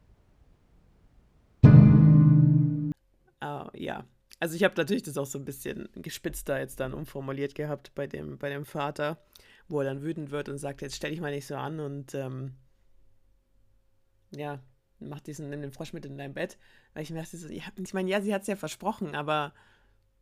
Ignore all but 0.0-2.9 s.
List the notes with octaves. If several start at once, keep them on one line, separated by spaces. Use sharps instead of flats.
C3 D#3 G#3 D4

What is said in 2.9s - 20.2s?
Uh, ja, also ich habe natürlich das auch so ein bisschen gespitzter jetzt dann umformuliert gehabt bei dem, bei dem Vater, wo er dann wütend wird und sagt, jetzt stell dich mal nicht so an und ähm, ja, mach diesen, nimm den Frosch mit in dein Bett. Weil ich mir dachte, so, ich meine, ja, sie hat es ja versprochen, aber